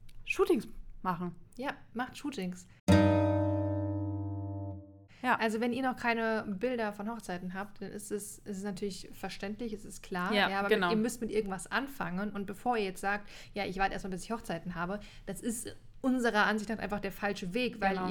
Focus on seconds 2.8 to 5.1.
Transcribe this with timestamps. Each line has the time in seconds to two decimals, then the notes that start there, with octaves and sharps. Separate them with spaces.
2.88 G2 D#4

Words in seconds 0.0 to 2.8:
Shootings machen. Ja, macht Shootings.